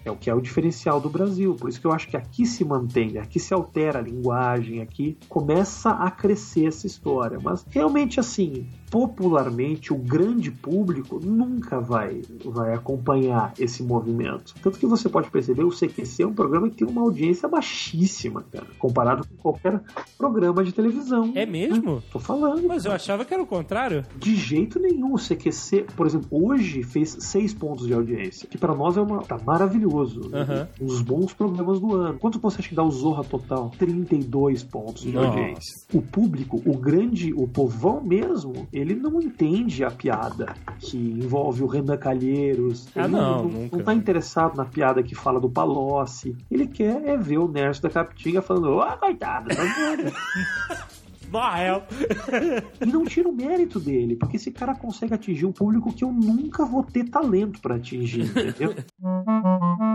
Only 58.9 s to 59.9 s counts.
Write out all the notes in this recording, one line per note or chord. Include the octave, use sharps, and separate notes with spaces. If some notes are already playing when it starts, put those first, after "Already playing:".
F#3
A3
F#3
F3
A3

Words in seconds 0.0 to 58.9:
É o que é o diferencial do Brasil. Por isso que eu acho que aqui se mantém, aqui se altera a linguagem, aqui começa a crescer essa história. Mas realmente assim, popularmente o grande público nunca vai vai acompanhar esse movimento. Tanto que você pode perceber o CQC é um programa que tem uma audiência baixíssima, cara, comparado com qualquer programa de televisão. É mesmo? Tô falando. Mas eu achava que era o contrário. De jeito nenhum. O CQC, por exemplo, hoje fez seis pontos de audiência, que pra nós é uma, tá maravilhoso. Um dos bons programas do ano. Quanto você acha que dá o Zorra Total? 32 pontos de audiência. O público, o grande, o povão mesmo, ele não entende a piada que envolve o Renan Calheiros. Ah, Ele não, não, nunca. não tá interessado na piada que fala do Palocci. Ele quer é ver o Nerso da Capitinga falando, ah, coitado, tá E não tira o mérito dele, porque esse cara consegue atingir um público que eu nunca vou ter talento pra atingir, entendeu?